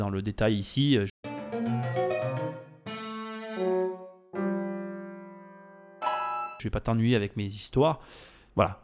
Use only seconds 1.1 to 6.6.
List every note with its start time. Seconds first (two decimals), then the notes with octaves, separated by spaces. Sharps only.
1.24 D4
1.37 D2
1.52 A#3
1.66 B2
1.83 F3
1.96 F#4
2.10 D#5
2.22 C3
2.37 D#3
2.87 A3
3.56 F#3
4.33 F3 G3
6.02 B2 G#4 B5 E6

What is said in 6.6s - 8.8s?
ne vais pas t'ennuyer avec mes histoires. Voilà,